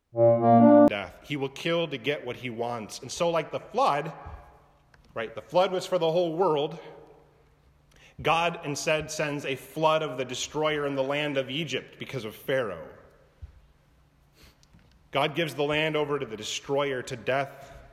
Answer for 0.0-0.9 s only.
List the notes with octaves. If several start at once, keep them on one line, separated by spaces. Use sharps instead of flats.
A#2
A#3
D4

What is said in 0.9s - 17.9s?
death. He will kill to get what he wants. And so, like the flood, right, the flood was for the whole world. God instead sends a flood of the destroyer in the land of Egypt because of Pharaoh. God gives the land over to the destroyer to death